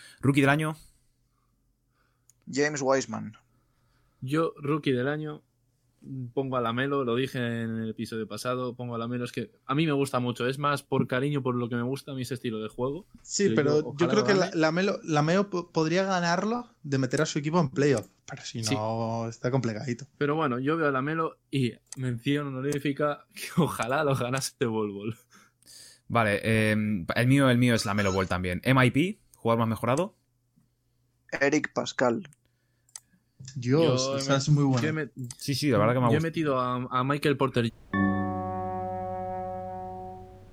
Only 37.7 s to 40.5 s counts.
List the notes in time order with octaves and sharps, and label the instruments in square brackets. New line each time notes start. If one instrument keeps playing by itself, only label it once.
[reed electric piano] G2 C#6 A6 [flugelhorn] F#3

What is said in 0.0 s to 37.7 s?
Rookie del año. James Wiseman. Yo, rookie del año, pongo a Lamelo, lo dije en el episodio pasado, pongo a Lamelo, es que a mí me gusta mucho, es más por cariño, por lo que me gusta a mí ese estilo de juego. Sí, Pero pero yo, creo que la, gane. la Melo, la Meo po- podría ganarlo de meter a su equipo en playoff. Pero si Sí. no, está complicadito. Pero bueno, yo veo a Lamelo y mención honorífica que ojalá lo ganase Bol. Vale, eh, el mío, el mío es la Melo Ball también. MIP, jugador más mejorado. Eric Pascal. Dios, Yo esa me- es muy buena. met- Sí, sí, la verdad que me ha yo he metido a, a Michael Porter